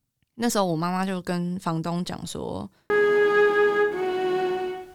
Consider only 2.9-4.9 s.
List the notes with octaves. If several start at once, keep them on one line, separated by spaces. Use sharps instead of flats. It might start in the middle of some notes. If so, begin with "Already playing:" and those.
Already playing: G#4
F#4